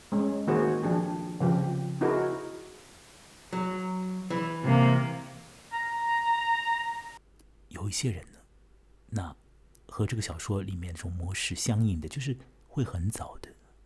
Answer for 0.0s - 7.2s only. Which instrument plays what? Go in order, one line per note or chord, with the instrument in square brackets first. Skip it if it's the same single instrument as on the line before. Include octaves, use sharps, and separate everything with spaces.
[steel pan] G#3 C#4
D#3 A#3 F#4 G#4 C5
F3 D4 G4 G#4
C#3 F3 G4
D#4 E4 F#4 G#4 A#4
[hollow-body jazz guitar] F#3
E3
[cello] C3 A#3
[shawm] A#5